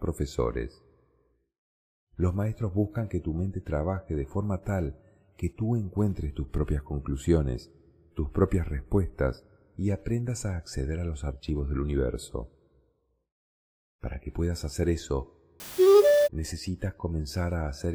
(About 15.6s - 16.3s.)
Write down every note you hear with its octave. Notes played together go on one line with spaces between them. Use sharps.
F#4
G4
G#4
D5